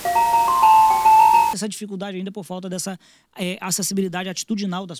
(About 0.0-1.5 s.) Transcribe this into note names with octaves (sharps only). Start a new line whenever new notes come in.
F5
A#5
A#5
C6
A5
G5
A5
A#5
A#5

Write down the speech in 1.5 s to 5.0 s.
essa dificuldade ainda por falta dessa é, acessibilidade atitudinal das